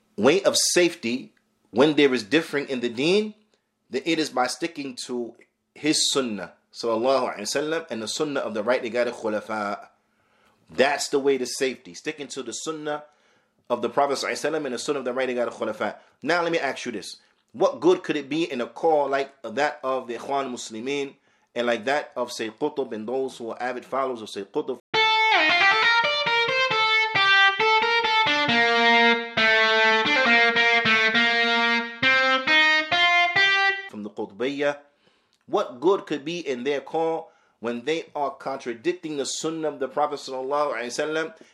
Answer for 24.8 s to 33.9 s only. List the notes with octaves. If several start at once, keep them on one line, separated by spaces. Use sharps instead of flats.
A4
D#4
F4
G4
A4
A#4
D5
A#4
C5
A4
G4
A4
A#4
A4
D4
A#3
A3
D4
C4
A#3
A#3
A3
A#3
C4
D#4
F4
G4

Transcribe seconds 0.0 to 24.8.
way of safety when there is differing in the deen, that it is by sticking to his sunnah, sallallahu alaihi wasallam, and the sunnah of the rightly guided khulafa. That's the way to safety, sticking to the sunnah of the Prophet ﷺ and the son of the writing out of Khulafa. Now let me ask you this. What good could it be in a call like that of the Ikhwan Muslimin and like that of Sayyid Qutb and those who are avid followers of Sayyid Qutb